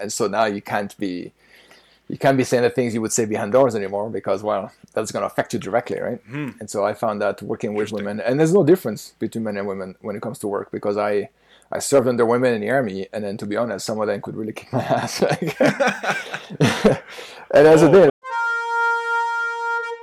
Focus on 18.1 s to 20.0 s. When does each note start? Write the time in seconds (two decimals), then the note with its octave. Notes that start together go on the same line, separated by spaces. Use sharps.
18.24 C5
18.30 A#4
19.82 A#4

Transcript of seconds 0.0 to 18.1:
and so now you can't be you can't be saying the things you would say behind doors anymore because well that's going to affect you directly right and so i found that working with women and there's no difference between men and women when it comes to work because i I served under women in the army, and then to be honest, some of them could really kick my ass. Like, and that's the Oh, thing.